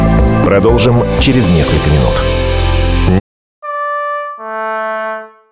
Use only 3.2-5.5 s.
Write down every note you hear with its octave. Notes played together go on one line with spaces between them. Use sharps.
D5
A3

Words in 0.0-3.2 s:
Продолжим через несколько минут.